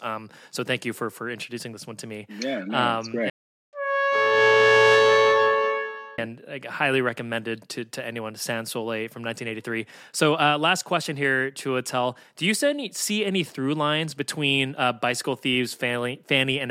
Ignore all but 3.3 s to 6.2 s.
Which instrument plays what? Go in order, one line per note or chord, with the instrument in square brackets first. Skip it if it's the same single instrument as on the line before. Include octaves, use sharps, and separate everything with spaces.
[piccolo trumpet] C#5
[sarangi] A4